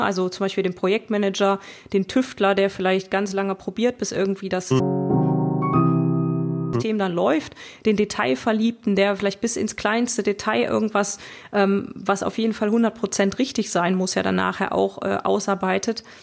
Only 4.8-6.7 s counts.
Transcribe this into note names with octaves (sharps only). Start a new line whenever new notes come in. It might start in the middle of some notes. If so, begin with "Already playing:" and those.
Already playing: C#3 F#3
C3 D#3 F#3
C#6
C3 E3 D#6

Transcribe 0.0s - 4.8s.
Also zum Beispiel den Projektmanager, den Tüftler, der vielleicht ganz lange probiert, bis irgendwie das mhm.